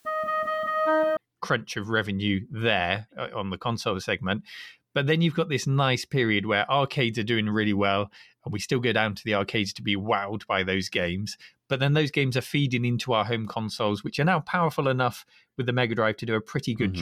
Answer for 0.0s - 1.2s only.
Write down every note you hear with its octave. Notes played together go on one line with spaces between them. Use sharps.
D#5
D#5
D#5
D#5
D#4